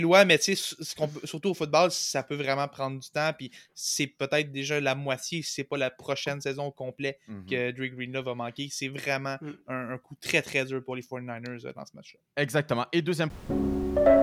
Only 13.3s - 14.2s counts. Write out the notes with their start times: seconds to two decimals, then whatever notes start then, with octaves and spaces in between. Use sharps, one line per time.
13.49 C#2 C#3 G#3 C#4 F#4
13.97 D5
14.06 C#4 C#5 E5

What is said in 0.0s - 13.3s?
lois, mais tu sais, surtout au football, ça peut vraiment prendre du temps. Puis c'est peut-être déjà la moitié, si c'est pas la prochaine saison au complet Mhm. que Drake Greenlaw va manquer. C'est vraiment Mm. un, un coup très très dur pour les 49ers euh, dans ce match-là. Exactement. Et deuxième